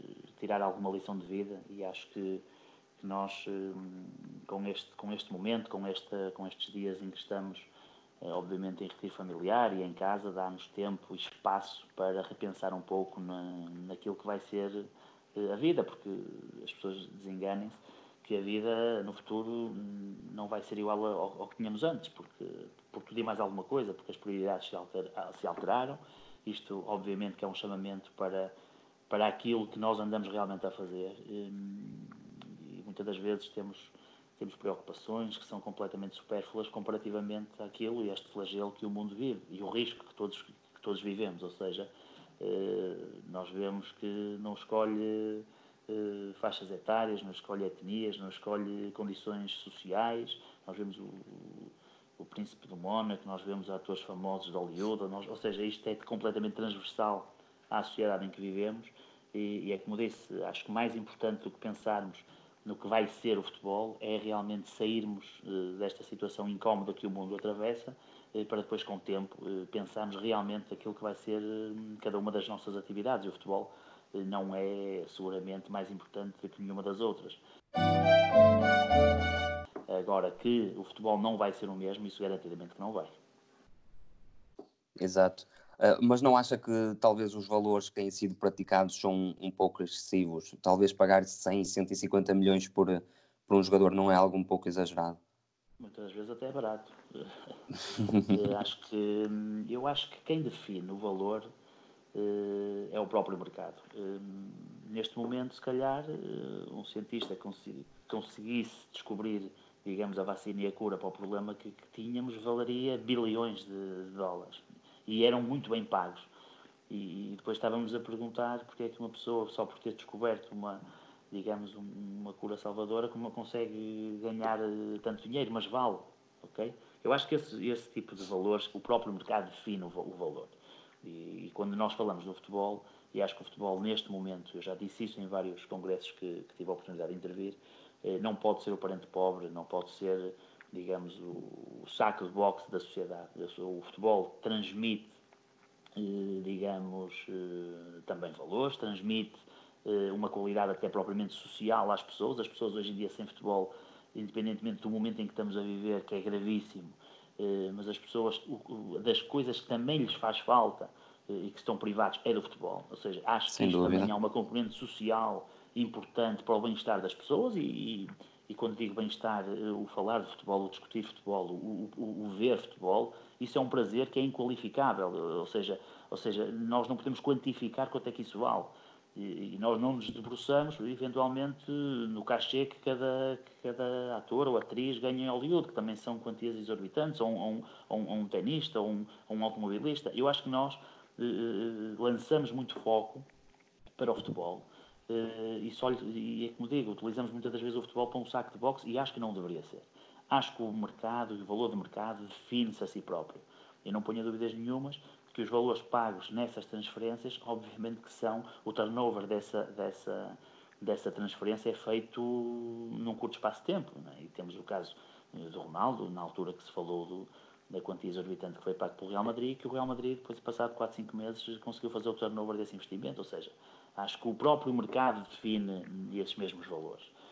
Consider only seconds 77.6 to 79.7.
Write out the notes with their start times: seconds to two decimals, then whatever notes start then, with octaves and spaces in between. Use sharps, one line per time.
77.75 G2 E3 B3 D5 F#5
78.04 E5 G5
78.32 G1 G2 D3 A3 C4 C5 E5
78.61 D5 F#5
78.90 E2 D3 A3 C4 D5 F#5
79.19 D5 F#5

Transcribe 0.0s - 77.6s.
tirar alguma lição de vida. E acho que, que nós, hum, com este, com este momento, com, esta, com estes dias em que estamos, eh, obviamente em retiro familiar e em casa, dá-nos tempo e espaço para repensar um pouco na, naquilo que vai ser eh, a vida, porque as pessoas desenganem-se que a vida no futuro não vai ser igual ao, ao que tínhamos antes, porque, por tudo e mais alguma coisa, porque as prioridades se, alter, se alteraram. Isto, obviamente, que é um chamamento para, para aquilo que nós andamos realmente a fazer. Hum, e muitas das vezes temos, temos preocupações que são completamente supérfluas comparativamente àquilo e este flagelo que o mundo vive e o risco que todos, que todos vivemos. Ou seja, eh, nós vemos que não escolhe eh, faixas etárias, não escolhe etnias, não escolhe condições sociais. Nós vemos o, o Príncipe do Mónaco, nós vemos atores famosos de Hollywood, nós, ou seja, isto é completamente transversal à sociedade em que vivemos e, e, é como disse, acho que mais importante do que pensarmos no que vai ser o futebol é realmente sairmos uh, desta situação incómoda que o mundo atravessa uh, para depois, com o tempo, pensarmos realmente aquilo que vai ser cada uma das nossas atividades. E o futebol não é seguramente mais importante do que nenhuma das outras.